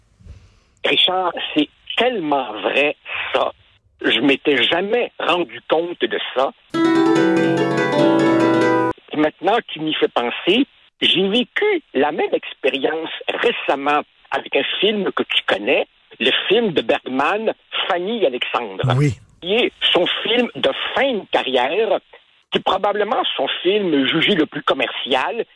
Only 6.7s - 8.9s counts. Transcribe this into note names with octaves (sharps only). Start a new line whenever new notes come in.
E4
F#4
G4
A4
F#3 G4 B4
G4 B4
C#3
A4 C#5
A3
G4 B4
D4
G3 C#4 E4
A4 C#5
B2
G4 B4
B3
G4 B4